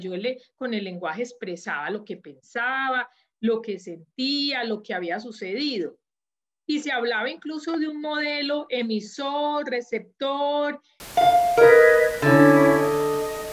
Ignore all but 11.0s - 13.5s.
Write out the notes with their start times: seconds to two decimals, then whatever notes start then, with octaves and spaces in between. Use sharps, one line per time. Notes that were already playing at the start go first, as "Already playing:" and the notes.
11.17 F5
11.57 A#4 B4 D#5 G#6
12.22 D3 C#4 E4
12.76 D#5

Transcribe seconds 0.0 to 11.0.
yo le, con el lenguaje expresaba lo que pensaba, lo que sentía, lo que había sucedido. Y se hablaba incluso de un modelo emisor, receptor